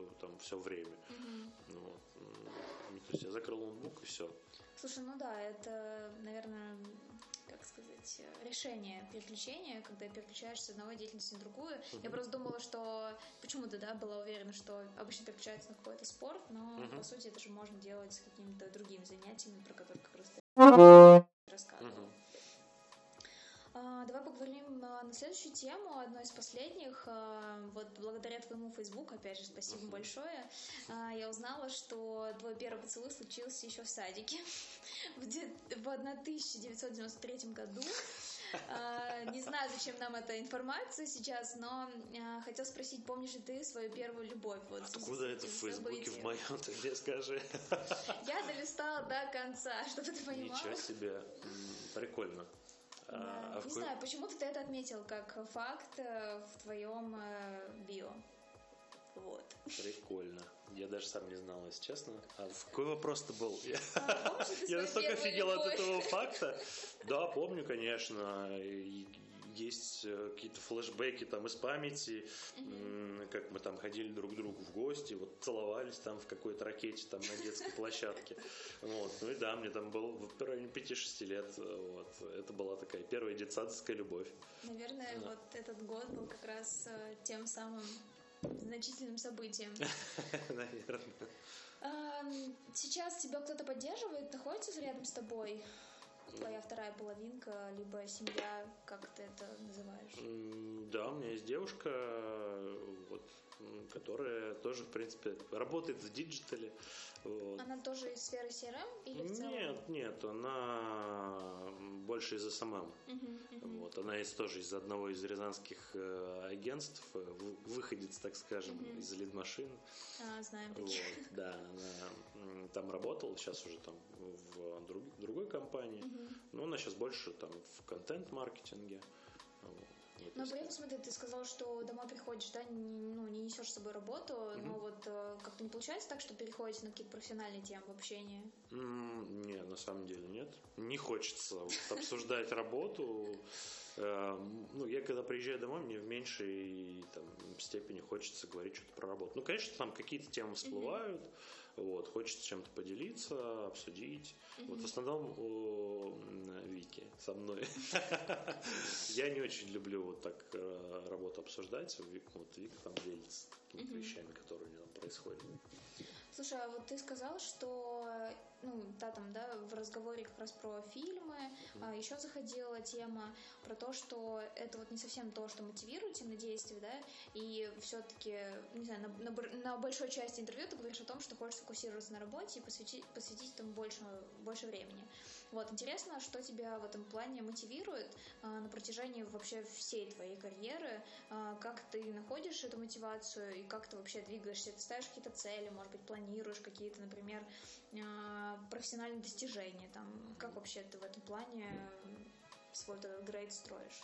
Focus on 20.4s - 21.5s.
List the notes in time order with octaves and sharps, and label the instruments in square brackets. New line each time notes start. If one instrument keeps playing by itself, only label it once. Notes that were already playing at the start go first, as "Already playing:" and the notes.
[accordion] C4
C#4
B3
F3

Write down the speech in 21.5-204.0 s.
рассказывал. Uh-huh. А, давай поговорим а, на следующую тему, одной из последних. А, вот благодаря твоему Facebook, опять же, спасибо uh-huh. большое, я узнала, что твой первый поцелуй случился еще в садике в 1993 году. Не знаю, зачем нам эта информация сейчас, но хотел спросить, помнишь ли ты свою первую любовь? Вот, Откуда это в Фейсбуке в моем тебе скажи? Я долистала до конца, чтобы ты понимал. Ничего себе, прикольно. Да. А не знаю, почему-то ты это отметил как факт э, в твоем э, био. Вот. Прикольно. Я даже сам не знал, если честно. А какой вопрос-то был? А, я настолько офигел от этого факта. Да, помню, конечно есть э, какие-то флешбеки там из памяти, mm-hmm. как мы там ходили друг к другу в гости, вот целовались там в какой-то ракете там на детской площадке. Вот. Ну и да, мне там было в районе 5-6 лет. Вот. Это была такая первая детсадская любовь. Наверное, вот этот год был как раз э, тем самым значительным событием. Наверное. Сейчас тебя кто-то поддерживает, находится рядом с тобой? Твоя вторая половинка, либо семья, как ты это называешь? Да, у меня есть девушка, вот, которая тоже, в принципе, работает в диджитале. Вот. Она тоже из сферы CRM или в целом? Нет, нет, она больше из SMM. Uh-huh, uh-huh. Вот, она из, тоже из одного из рязанских э, агентств, э, выходец, так скажем, uh-huh. из Лидмашины. А, знаем вот, Да, она там работала, сейчас уже там в друг, другой компании. Uh-huh. Но она сейчас больше там в контент-маркетинге. Вот. Но при этом, смотри, ты сказал, что домой приходишь, да, не, ну, не несешь с собой работу, mm-hmm. но вот э, как-то не получается так, что переходите на какие-то профессиональные темы в общении? Mm, нет, на самом деле нет. Не хочется вот, обсуждать работу. Эм, ну, я когда приезжаю домой, мне в меньшей там, степени хочется говорить что-то про работу. Ну, конечно, там какие-то темы всплывают, mm-hmm. Вот, хочется чем-то поделиться, обсудить. Mm-hmm. Вот в основном у Вики со мной. Я не очень люблю вот так э, работу обсуждать. Вот Вика там делится какими-то вещами, которые у нее там происходят. Слушай, а вот ты сказал, что ну, да, там, да, в разговоре как раз про фильмы, mm-hmm. а, еще заходила тема про то, что это вот не совсем то, что мотивирует на действие, да, и все-таки, не знаю, на, на, на большой части интервью ты говоришь о том, что хочешь сфокусироваться на работе и посвятить, посвятить этому больше, больше времени. Вот, интересно, что тебя в этом плане мотивирует а, на протяжении вообще всей твоей карьеры, а, как ты находишь эту мотивацию и как ты вообще двигаешься, ты ставишь какие-то цели, может быть, планируешь какие-то, например, а, профессиональные достижения, там, как вообще ты в этом плане свой этот грейд строишь?